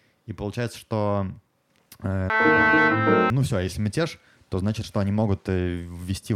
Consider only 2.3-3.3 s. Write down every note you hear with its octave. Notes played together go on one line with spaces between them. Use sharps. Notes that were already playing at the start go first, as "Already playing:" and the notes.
Already playing: A3
D#3 A#3
D#2
D#3 A#3
A2 C4
F#3 A3 D#4 A#4